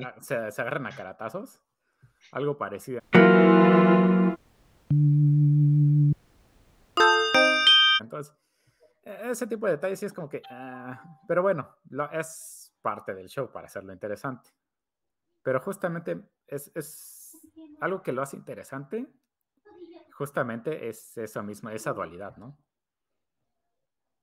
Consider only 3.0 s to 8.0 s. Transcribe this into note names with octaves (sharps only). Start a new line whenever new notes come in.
E3 F#3 A#3 F4
D3
F4 A4 D#6 G6
C4 D#4 D#6 G6 D7
D#7 G7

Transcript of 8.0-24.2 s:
Entonces, e- ese tipo de detalles sí es como que, ah, pero bueno, lo- es parte del show para hacerlo interesante. Pero justamente es, es algo que lo hace interesante, justamente es eso mismo, esa dualidad, ¿no?